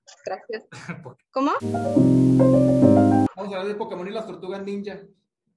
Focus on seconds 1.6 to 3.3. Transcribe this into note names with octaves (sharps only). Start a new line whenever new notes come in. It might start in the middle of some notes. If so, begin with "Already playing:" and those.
Already playing: G#2 G3 A#3
F5
D5
C2 C3 F3 C4 D#4 D5
C5
D5
D5
G#2 G3 C4 D#4 D5
F5
G5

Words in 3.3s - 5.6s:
Vamos a hablar de Pokémon y las tortugas ninja.